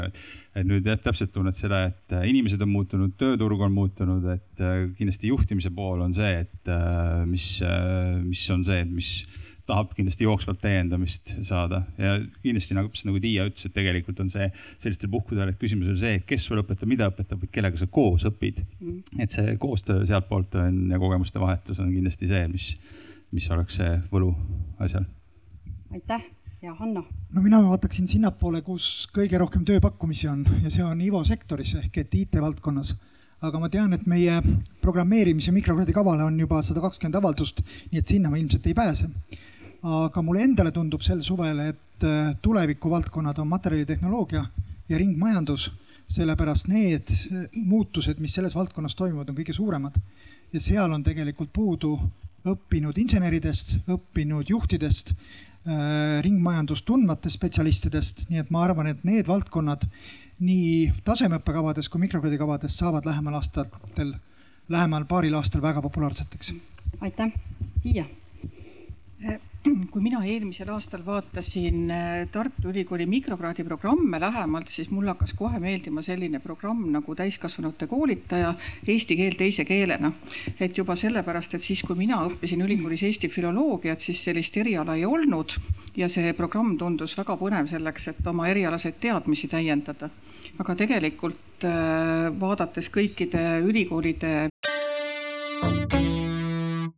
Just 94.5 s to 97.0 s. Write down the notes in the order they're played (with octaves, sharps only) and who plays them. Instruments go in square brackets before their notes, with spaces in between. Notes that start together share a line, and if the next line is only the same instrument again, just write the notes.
[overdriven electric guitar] D4 D5 [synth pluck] G6 A#6
[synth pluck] F2 A2
[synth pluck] D2 C#4 [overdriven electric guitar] E3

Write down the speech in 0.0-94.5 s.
ju. et nüüd jah, täpselt tunned seda, et äh, inimesed on muutunud, tööturg on muutunud, et äh, kindlasti juhtimise pool on see, et mis, mis on see, mis tahab kindlasti jooksvalt täiendamist saada ja kindlasti nagu, nagu Tiia ütles, et tegelikult on see sellistel puhkudel, et küsimus on see, et kes sulle õpetab, mida õpetab, kellega sa koos õpid mm.. et see koostöö sealtpoolt on ja kogemuste vahetus on kindlasti see, mis, mis oleks see võlu asjal. aitäh ja Hanno? no mina vaataksin sinnapoole, kus kõige rohkem tööpakkumisi on ja see on IVO sektoris ehk et IT valdkonnas aga ma tean, et meie programmeerimise mikrokraadi kavale on juba sada kakskümmend avaldust, nii et sinna ma ilmselt ei pääse. Aga mulle endale tundub sel suvel, et äh, tulevikuvaldkonnad on materjalitehnoloogia ja ringmajandus, sellepärast need äh, muutused, mis selles valdkonnas toimuvad, on kõige suuremad. ja seal on tegelikult puudu õppinud inseneridest, õppinud juhtidest, äh, ringmajandust tundmatest spetsialistidest, nii et ma arvan, et need valdkonnad nii tasemeõppekavades kui mikrokraadikavades saavad lähemal aastatel, lähemal paaril aastal väga populaarseteks. aitäh, Tiia kui mina eelmisel aastal vaatasin äh, Tartu Ülikooli mikrokraadi programme lähemalt, siis mulle hakkas kohe meeldima selline programm nagu täiskasvanute koolitaja eesti keel teise keelena. et juba sellepärast, et siis, kui mina õppisin ülikoolis Eesti filoloogiat, siis sellist eriala ei olnud ja see programm tundus väga põnev selleks, et oma erialaseid teadmisi täiendada aga tegelikult äh, vaadates kõikide ülikoolide